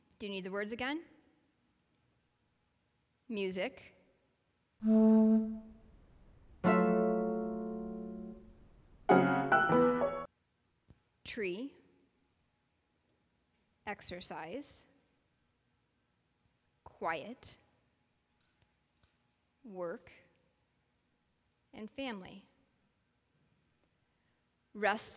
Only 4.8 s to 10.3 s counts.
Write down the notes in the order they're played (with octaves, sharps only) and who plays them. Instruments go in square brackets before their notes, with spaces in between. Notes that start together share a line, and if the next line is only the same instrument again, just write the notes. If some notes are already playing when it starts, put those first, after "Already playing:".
[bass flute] A3
[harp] F#3 A3 F4 A4 E5
[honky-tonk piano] C#3 F#3 C4 G#4 F#5
G5 E6 F#6
E2 B3
C#5